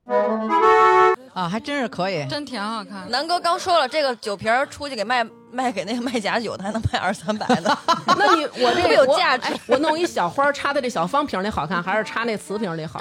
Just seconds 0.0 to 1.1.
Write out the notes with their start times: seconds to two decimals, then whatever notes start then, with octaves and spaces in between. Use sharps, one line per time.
0.09 G#3 B3
0.21 B3
0.26 A3
0.38 A3
0.49 E4 G#4
0.61 F#4 A4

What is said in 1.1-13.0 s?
啊，还真是可以。真挺好看的。南哥刚说了，这个酒瓶儿出去给卖卖给那个卖假酒的，还能卖二三百呢。那你我这有价值哎我弄一小花插在这小方瓶里好看，还是插那瓷瓶里好看？